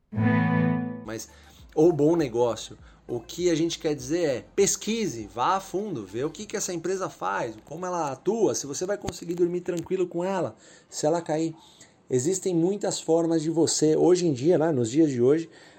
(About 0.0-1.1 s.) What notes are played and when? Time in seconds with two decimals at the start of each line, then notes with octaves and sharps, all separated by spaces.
0.16 A2 E3 B3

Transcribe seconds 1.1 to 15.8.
mas ou bom negócio. O que a gente quer dizer é pesquise, vá a fundo, vê o que, que essa empresa faz, como ela atua, se você vai conseguir dormir tranquilo com ela, se ela cair. Existem muitas formas de você, hoje em dia, né, nos dias de hoje,